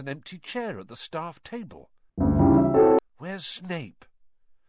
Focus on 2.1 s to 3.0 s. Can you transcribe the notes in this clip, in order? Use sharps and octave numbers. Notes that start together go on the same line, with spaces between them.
G1 D2
C#3 E3 G3 D#4 F4
E5
C4 E4 F#4 A4 C#5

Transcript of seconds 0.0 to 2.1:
an empty chair at the staff table.